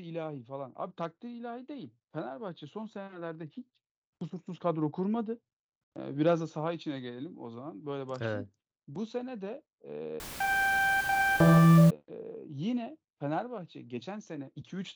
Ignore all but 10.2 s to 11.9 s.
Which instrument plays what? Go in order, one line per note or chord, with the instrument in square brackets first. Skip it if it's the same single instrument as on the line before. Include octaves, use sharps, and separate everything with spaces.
[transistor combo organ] G5
G5
[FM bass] E3 [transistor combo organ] D5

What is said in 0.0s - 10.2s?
ilahi falan. Abi takdiri ilahi değil. Fenerbahçe son senelerde hiç kusursuz kadro kurmadı. Biraz da saha içine gelelim o zaman. Böyle Evet. başlayayım. Bu sene de,